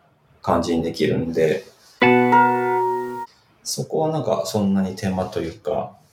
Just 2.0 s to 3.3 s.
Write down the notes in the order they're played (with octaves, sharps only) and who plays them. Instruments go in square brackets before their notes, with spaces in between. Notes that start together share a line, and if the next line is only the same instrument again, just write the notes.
[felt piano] B2 B3 [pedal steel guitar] B4 F#5 A5
[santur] A#4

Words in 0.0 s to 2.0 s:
感じにできるんで、